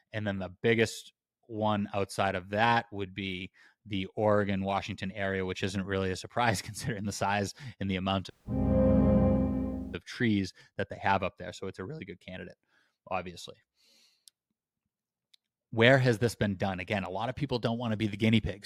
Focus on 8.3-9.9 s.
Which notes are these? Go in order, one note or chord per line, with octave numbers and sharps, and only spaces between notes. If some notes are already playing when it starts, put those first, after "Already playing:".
F1 C2 F#2 G#3 C4